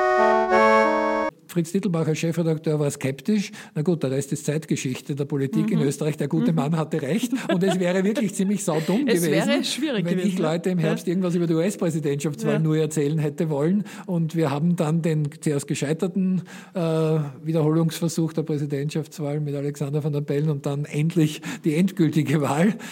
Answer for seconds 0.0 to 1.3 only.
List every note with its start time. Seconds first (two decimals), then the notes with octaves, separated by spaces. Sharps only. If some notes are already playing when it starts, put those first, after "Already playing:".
Already playing: F#4 D#5
0.18 A3
0.51 A3 C#5
0.85 D#4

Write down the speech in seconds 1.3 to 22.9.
Fritz Dittelbacher, Chefredakteur, war skeptisch. Na gut, der Rest ist Zeitgeschichte der Politik mhm. in Österreich. Der gute mhm. Mann hatte recht. Und es wäre wirklich ziemlich saudumm gewesen, wenn gewesen, ich Leute im Herbst ja. irgendwas über die US-Präsidentschaftswahl ja. nur erzählen hätte wollen. Und wir haben dann den zuerst gescheiterten äh, Wiederholungsversuch der Präsidentschaftswahl mit Alexander van der Bellen und dann endlich die endgültige Wahl.